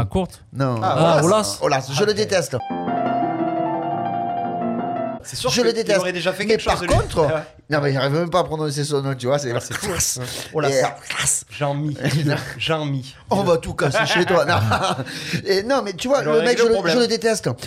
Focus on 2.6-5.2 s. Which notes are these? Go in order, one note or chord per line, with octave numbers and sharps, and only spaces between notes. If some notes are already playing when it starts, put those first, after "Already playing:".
Already playing: G5
F2
C2 F5
E5
C2 F5
E3 G5
F5
E3 E5
F5
G1 E5
A5
G1 G5
F5
A#1 G5
F5
G5
A#1 F5
G5
F1 F5
G5
F2 F5
A#2 E5
C2 F5
E5